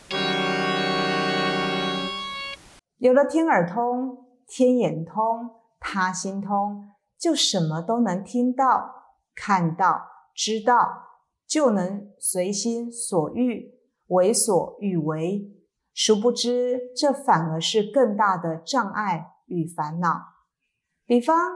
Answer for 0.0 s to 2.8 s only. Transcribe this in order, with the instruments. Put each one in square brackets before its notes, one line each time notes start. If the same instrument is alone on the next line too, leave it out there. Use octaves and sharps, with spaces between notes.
[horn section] D#3 F#4 [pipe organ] F#3 C#4 [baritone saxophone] G3 [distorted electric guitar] C#5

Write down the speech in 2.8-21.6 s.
有了天耳通、天眼通、他心通，就什么都能听到、看到、知道，就能随心所欲、为所欲为。殊不知，这反而是更大的障碍与烦恼。比方，